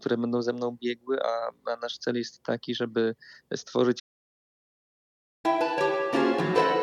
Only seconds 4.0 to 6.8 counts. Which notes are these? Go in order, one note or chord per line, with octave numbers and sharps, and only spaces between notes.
E4 E5 G5
B4 A5
G4 C#5
A#3 C#4 F4 F#4 G#4 C5
A2 F3 F#3
E4 A4 B4 C5 D#5 F#5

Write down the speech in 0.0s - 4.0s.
które będą ze mną biegły, a, a nasz cel jest taki, żeby stworzyć